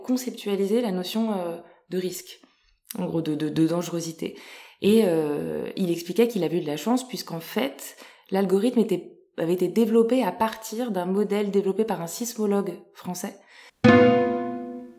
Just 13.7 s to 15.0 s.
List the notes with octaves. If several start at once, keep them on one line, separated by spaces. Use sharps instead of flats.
B3 F4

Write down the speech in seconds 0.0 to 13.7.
conceptualisé la notion euh, de risque, en gros de, de, de dangerosité. Et euh, il expliquait qu'il avait eu de la chance puisqu'en fait, l'algorithme était avait été développé à partir d'un modèle développé par un sismologue français.